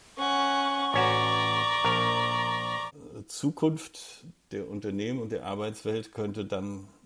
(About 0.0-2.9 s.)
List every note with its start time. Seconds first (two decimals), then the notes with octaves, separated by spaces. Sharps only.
0.18 C#4 F#5 C#6
0.94 A1 C#4 F#4 D5 A#5
1.84 A#1 A#4